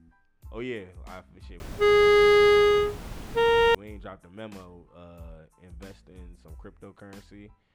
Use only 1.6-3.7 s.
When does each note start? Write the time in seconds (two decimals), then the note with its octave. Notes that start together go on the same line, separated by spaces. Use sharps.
1.81 G#4
3.37 A#4